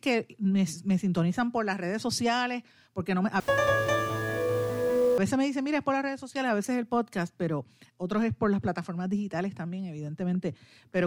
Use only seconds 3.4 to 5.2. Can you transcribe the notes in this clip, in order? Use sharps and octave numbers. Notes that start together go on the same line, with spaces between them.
A2 C#5
D5
A2 C#5
A2 D5
A2
B3
A2
B3
B3